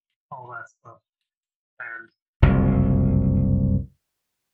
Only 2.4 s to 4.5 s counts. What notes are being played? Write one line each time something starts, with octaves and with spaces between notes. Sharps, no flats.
F#1 C2 F2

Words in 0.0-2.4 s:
all that stuff. And